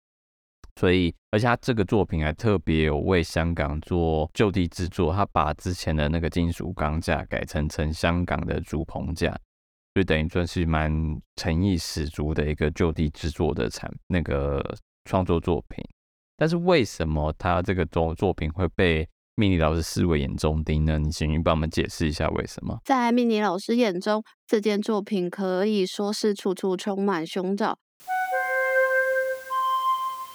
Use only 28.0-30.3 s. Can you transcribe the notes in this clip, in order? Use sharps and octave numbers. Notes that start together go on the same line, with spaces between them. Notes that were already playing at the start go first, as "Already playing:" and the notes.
F#5
C5
C6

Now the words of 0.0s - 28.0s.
所以，而且他这个作品还特别有为香港做就地制作，他把之前的那个金属钢架改成成香港的竹棚架，就等于算是蛮诚意十足的一个就地制作的产那个创作作品。但是为什么他这个作作品会被命理老师视为眼中钉呢？你请帮我们解释一下为什么？在命理老师眼中，这件作品可以说是处处充满凶兆，